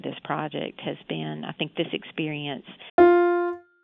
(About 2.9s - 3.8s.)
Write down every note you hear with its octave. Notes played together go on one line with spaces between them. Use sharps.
F4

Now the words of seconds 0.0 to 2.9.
this project has been I think this experience